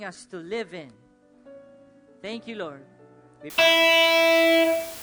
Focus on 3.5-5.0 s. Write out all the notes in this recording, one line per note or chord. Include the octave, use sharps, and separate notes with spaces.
E4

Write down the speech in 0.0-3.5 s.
us to live in. Thank you, Lord. We